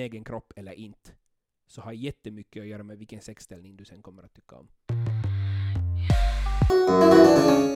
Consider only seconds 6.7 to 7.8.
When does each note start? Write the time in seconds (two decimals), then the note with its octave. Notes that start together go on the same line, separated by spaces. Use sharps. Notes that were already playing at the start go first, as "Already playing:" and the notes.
Already playing: F#4
6.88 F#2
7.01 E4
7.11 E3 F#4
7.24 D4
7.36 C#3 D4
7.48 C#4